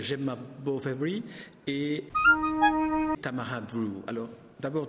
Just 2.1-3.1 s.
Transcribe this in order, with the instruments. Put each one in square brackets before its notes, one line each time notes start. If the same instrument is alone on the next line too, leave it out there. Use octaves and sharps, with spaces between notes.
[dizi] D#6
[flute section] D#4 [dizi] F6
[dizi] D#6
G#5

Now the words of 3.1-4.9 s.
Tamara Drew. Alors, D'abord,